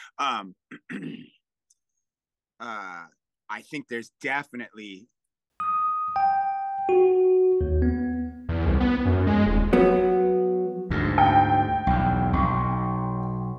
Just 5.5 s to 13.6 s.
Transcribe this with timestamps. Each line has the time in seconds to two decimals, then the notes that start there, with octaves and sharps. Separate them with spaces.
5.60 D#6
6.16 G5
6.89 F#4
7.61 D#2
7.82 B3
8.49 E2
8.65 C2
8.80 B3
9.06 F#2
9.27 G#3
9.46 D#1
9.73 F#3 B3
10.91 D2 G#2
11.18 G5
11.87 B1 E2
12.33 B1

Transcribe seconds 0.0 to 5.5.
Um, uh, I think there's definitely